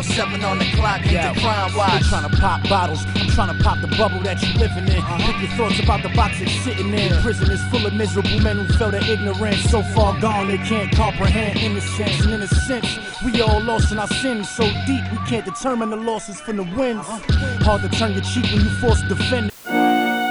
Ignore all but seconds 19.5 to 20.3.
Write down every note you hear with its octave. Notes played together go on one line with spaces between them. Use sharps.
F3 A#3 D4 F#5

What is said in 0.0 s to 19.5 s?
7 on the clock. Hit the crime watch. trying to pop bottles. I'm trying to pop the bubble that you living in. Uh-huh. Pick your thoughts about the box that's sitting in. Prison is full of miserable men who feel their ignorance. So far gone, they can't comprehend innocence. And in a sense, we all lost in our sins. So deep, we can't determine the losses from the wins. Hard to turn your cheek when you forced to defend